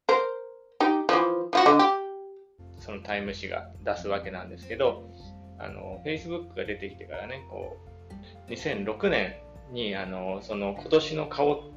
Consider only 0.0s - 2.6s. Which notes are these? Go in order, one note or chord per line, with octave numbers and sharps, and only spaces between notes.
A#4 C5
D#4 G4
E3 F3
F3 F4 F#4
D3 D#5
G4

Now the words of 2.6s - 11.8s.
そのタイム誌が出すわけなんですけど、あの、Facebook が出てきてからね、こ う、2006年 に、あの、その今年の顔っ